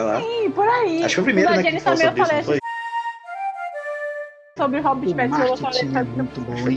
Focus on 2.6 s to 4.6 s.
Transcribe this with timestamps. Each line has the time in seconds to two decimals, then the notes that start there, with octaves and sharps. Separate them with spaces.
2.62 A#5
3.25 F5
3.36 G5
3.54 F5
3.73 D5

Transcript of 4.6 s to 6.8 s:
sobre Robert O Pattinson. Eu falei é muito bom, o hein?